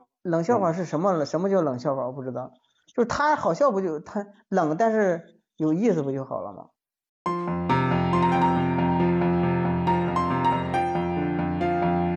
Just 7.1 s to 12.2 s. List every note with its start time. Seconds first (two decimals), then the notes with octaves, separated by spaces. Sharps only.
7.26 F3 C6
7.48 F2
7.69 C3 A#5
7.91 F2
8.13 F3 C6
8.22 A#5
8.32 F2 G5
8.42 A#5
8.56 C3
8.78 F2
9.00 F3
9.21 F2
9.43 C3
9.65 F2
9.87 F3 A#5
10.08 F2
10.16 C6
10.30 C3
10.45 A#5
10.52 F2
10.74 F3 G5
10.95 F2
11.17 D3
11.39 F2
11.61 F3 F5
11.82 F2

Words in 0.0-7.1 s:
冷笑话是什么？什么叫冷笑话？我不知道。就是他好笑不就他冷，但是有意思不就好了吗？